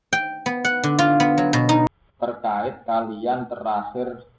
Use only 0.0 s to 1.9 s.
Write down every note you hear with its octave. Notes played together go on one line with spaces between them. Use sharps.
G5
B3
F#5
D3
F4
B3
F#3
B2
D#4